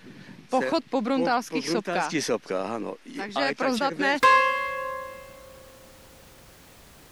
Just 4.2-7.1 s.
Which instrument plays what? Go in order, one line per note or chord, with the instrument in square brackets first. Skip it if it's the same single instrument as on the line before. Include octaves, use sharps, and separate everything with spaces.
[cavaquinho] C5 C#5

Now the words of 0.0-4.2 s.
Pochod po bruntálských po, po bruntálských sopkách. ano. Takže je prozdatné...